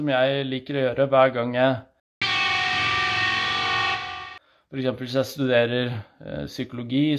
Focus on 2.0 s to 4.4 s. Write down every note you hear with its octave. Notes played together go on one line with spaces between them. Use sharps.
F#4 G4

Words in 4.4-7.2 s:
F.eks. hvis jeg studerer eh, psykologi,